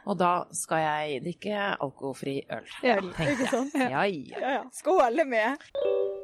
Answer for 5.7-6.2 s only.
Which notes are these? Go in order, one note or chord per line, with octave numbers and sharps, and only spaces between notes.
G4 B4 C#5 D5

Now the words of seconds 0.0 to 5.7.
Og da skal jeg drikke alkoholfri øl. Øl, tenker ikke jeg. sant? Ja, ja. Ja, ja. Skåle med.